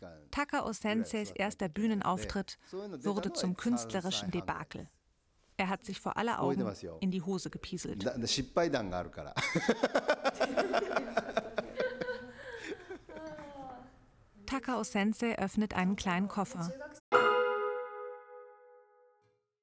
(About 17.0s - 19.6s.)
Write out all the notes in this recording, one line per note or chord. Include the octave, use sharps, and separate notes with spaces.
G#4 B4 D#6 F6